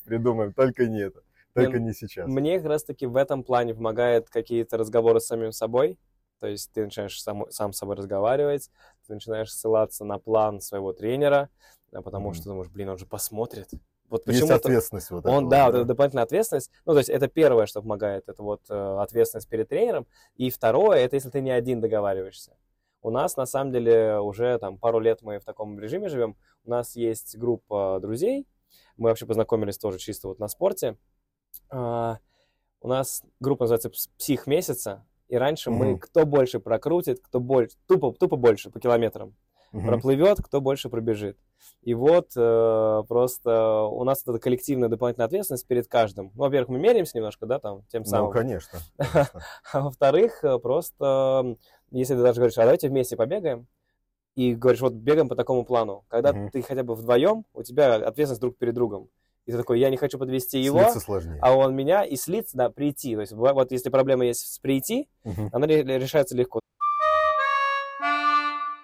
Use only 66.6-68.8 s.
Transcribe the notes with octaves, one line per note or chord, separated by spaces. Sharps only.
D6
D#5
C#5
D4 F5
D6